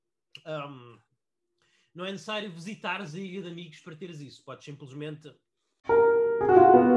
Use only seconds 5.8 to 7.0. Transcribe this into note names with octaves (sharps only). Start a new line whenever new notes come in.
A#4
G#4
F#4
F4
B3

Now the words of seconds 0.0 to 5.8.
Um, não é necessário visitares a ilha de amigos para teres isso. Podes simplesmente